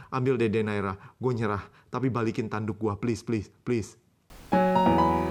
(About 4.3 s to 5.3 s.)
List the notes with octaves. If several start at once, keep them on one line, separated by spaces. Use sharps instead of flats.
F#3 G#5
A#5
E2
B5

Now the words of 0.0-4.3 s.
Ambil Dede Naira. Gue nyerah. Tapi balikin tanduk gue. Please, please, please.